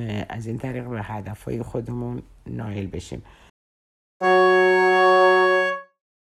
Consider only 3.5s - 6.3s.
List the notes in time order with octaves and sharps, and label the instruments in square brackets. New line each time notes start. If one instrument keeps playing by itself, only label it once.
[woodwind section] F#3 [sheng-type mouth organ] C#5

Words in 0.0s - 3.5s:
از این طریق به هدفهای خودمون نایل بشیم.